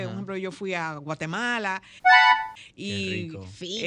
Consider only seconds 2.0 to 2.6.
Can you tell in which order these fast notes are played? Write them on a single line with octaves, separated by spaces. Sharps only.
F#5 A5 B5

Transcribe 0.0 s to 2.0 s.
Ajá. Por ejemplo, yo fui a Guatemala